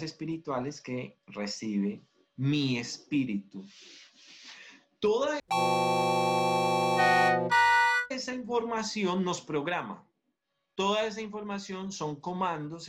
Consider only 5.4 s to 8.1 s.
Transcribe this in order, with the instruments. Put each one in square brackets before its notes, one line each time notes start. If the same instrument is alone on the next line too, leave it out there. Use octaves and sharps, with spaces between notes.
[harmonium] B2 F3 [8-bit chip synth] G5 A5 C#6
[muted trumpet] D#5 [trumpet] F#5
[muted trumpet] B4 [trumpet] A#5 [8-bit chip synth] D6 F#6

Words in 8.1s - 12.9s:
esa información nos programa. Toda esa información son comandos